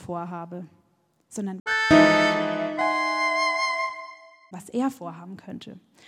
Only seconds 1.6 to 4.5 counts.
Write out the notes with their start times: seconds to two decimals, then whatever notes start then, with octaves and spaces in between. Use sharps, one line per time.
1.67 A4 F#6 G6 A6
1.91 E3 F3 G#3 D#4 E5
2.79 F#5 G#5 C6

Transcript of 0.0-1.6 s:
vorhabe, sondern